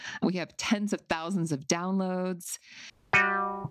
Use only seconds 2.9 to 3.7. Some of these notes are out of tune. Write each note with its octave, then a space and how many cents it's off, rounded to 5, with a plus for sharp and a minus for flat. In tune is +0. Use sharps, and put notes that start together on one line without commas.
G3 +0 F#4 -20 D#5 -20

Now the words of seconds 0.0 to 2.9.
We have tens of thousands of downloads